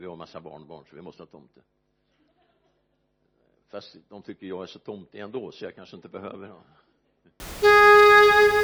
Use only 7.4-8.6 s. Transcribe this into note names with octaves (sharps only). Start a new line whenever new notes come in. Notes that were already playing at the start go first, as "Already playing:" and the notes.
G#4